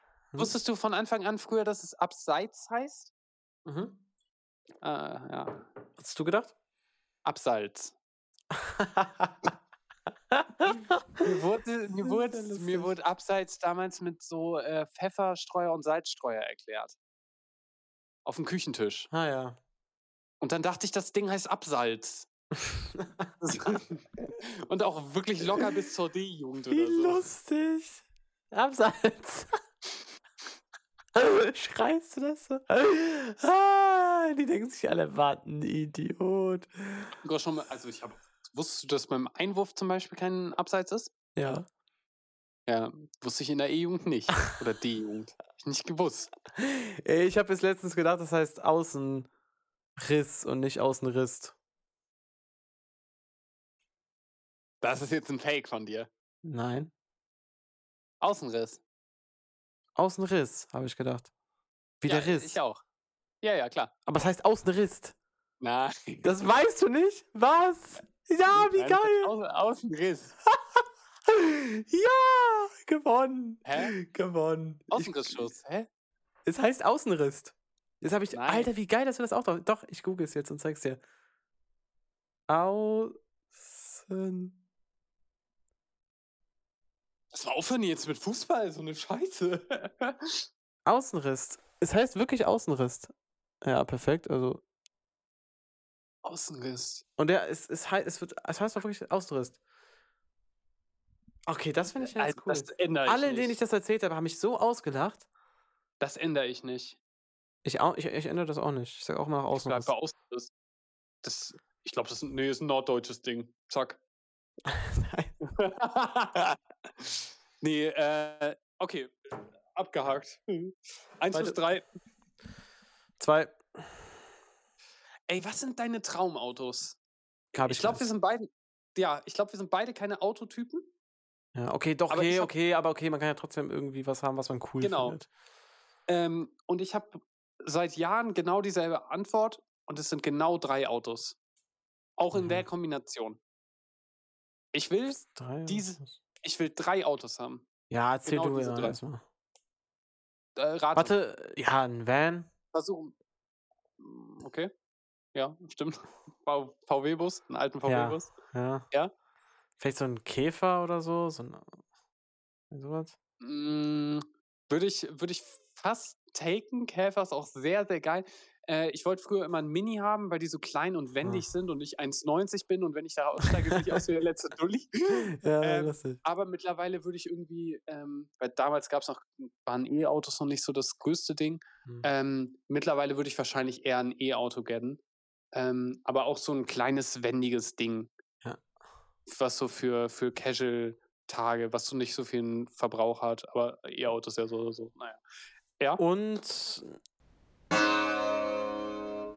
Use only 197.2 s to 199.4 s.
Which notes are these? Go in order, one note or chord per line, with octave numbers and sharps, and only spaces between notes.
G#2 C#4